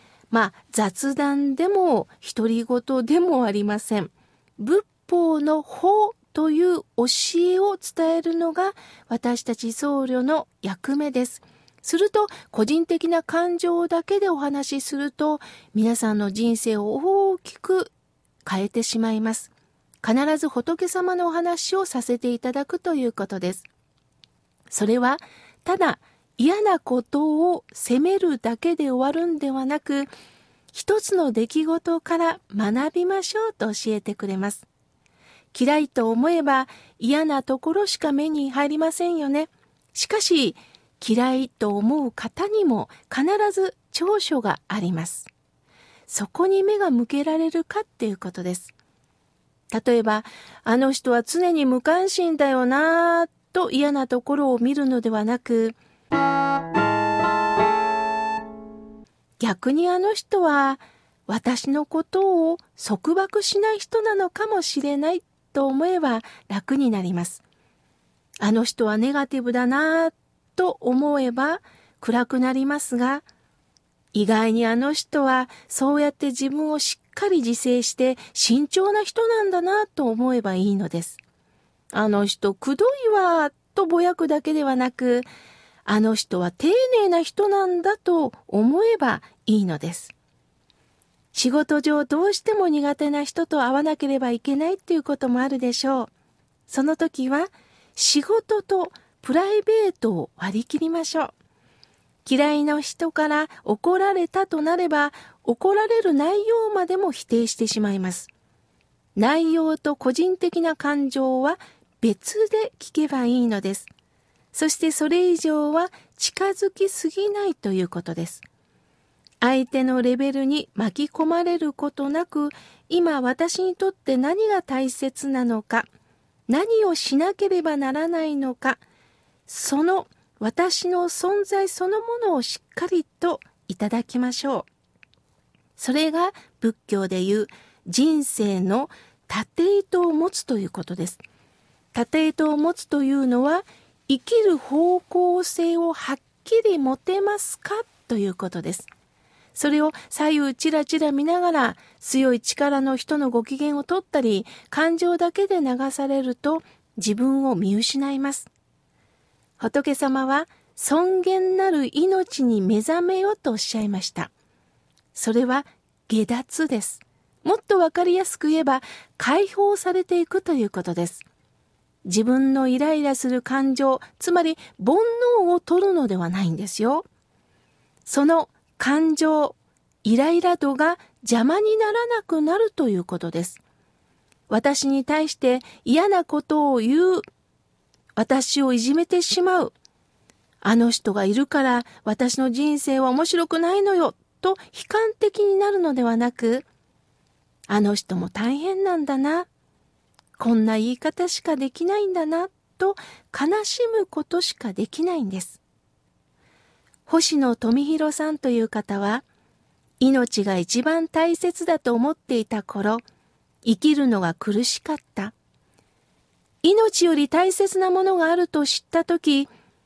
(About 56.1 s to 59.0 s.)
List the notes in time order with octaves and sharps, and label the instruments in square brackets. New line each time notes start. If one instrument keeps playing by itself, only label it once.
[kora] E3 [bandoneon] C#4
[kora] A2 G#3 F5 [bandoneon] A5
[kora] F4 E5
A3 C#4 G#4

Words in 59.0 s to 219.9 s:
逆にあの人は私のことを束縛しない人なのかもしれないと思えば楽になります。あの人はネガティブだなぁと思えば暗くなりますが、意外にあの人はそうやって自分をしっかり自制して慎重な人なんだなと思えばいいのです。あの人くどいわとぼやくだけではなく、あの人は丁寧な人なんだと思えばいいのです。仕事上どうしても苦手な人と会わなければいけないっていうこともあるでしょう。その時は仕事とプライベートを割り切りましょう。嫌いな人から怒られたとなれば怒られる内容までも否定してしまいます。内容と個人的な感情は別で聞けばいいのです。そしてそれ以上は近づきすぎないということです。相手のレベルに巻き込まれることなく、今私にとって何が大切なのか、何をしなければならないのか、その私の存在そのものをしっかりといただきましょう。それが仏教でいう人生の縦糸を持つということです。縦糸を持つというのは生きる方向性をはっきり持てますかということです。それを左右ちらちら見ながら強い力の人のご機嫌を取ったり感情だけで流されると自分を見失います。仏様は尊厳なる命に目覚めよとおっしゃいました。それは下脱です。もっとわかりやすく言えば解放されていくということです。自分のイライラする感情、つまり煩悩を取るのではないんですよ。その感情、イライラ度が邪魔にならなくなるということです。私に対して嫌なことを言う。私をいじめてしまう。あの人がいるから私の人生は面白くないのよ。と悲観的になるのではなく、あの人も大変なんだな。こんな言い方しかできないんだな。と悲しむことしかできないんです。星野富弘さんという方は、命が一番大切だと思っていた頃、生きるのが苦しかった。命より大切なものがあると知ったとき、